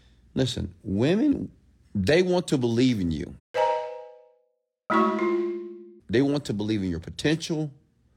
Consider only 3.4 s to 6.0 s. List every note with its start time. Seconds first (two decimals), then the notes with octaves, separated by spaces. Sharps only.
3.54 B4 C5 D#5 G#5 A#5
4.90 G#3 A3 E4 F#4 C#6
5.19 F4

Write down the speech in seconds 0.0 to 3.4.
Listen, women, they want to believe in you.